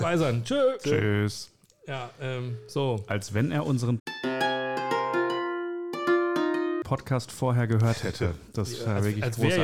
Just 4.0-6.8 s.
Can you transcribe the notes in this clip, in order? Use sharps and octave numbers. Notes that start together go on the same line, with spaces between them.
A5
C3
G#5
C5
A#4
F4
B5
D5
F4
D#4
D#5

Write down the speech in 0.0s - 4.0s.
eisern. Tschö. Tschüss. Ja, ähm, so. Als wenn er unseren